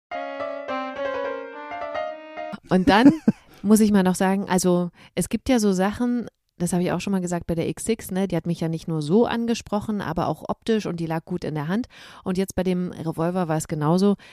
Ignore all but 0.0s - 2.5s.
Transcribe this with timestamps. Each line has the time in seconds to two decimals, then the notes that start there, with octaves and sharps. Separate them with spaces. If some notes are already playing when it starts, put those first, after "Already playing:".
0.11 C#4 D#5 F5
0.40 D5 E5
0.68 C4 C5 D5
0.96 C#4 C#5
1.05 C5
1.14 B4 C#5
1.24 A#4 C5
1.53 D4
1.71 F5
1.81 D5 E5
1.95 D#5 F5
2.10 D#4
2.37 D#5 F5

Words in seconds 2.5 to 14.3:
Und dann muss ich mal noch sagen, also es gibt ja so Sachen, das habe ich auch schon mal gesagt bei der X6, ne? Die hat mich ja nicht nur so angesprochen, aber auch optisch und die lag gut in der Hand. Und jetzt bei dem Revolver war es genauso,